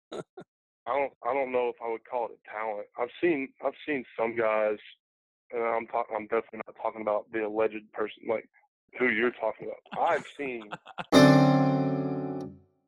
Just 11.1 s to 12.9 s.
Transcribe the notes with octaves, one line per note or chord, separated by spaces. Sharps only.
F#2 D3 C4 C5 D5